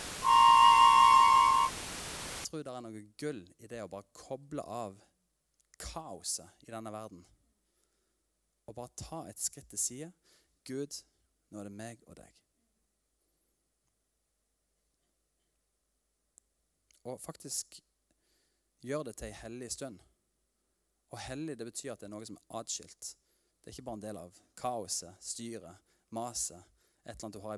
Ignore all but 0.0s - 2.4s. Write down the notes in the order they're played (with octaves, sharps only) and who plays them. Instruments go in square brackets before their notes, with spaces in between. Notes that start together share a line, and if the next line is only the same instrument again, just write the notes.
[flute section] A#5 C6 C#6